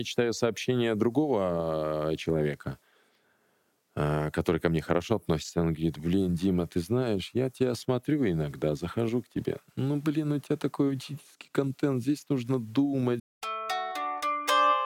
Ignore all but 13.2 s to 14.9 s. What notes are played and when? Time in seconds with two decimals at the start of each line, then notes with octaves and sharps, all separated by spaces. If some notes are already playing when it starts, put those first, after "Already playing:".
13.43 A3
13.70 F#4
13.95 D4
14.22 D4
14.48 G#4 C5 D5